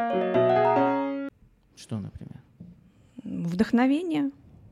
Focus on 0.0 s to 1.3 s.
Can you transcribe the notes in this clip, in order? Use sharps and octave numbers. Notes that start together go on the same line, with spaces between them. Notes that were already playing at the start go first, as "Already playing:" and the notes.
Already playing: A#3
F#3 C#5
D#5
B2 E5
F#5
G#4
A#5
C#4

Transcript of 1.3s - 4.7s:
Что, например? Вдохновение.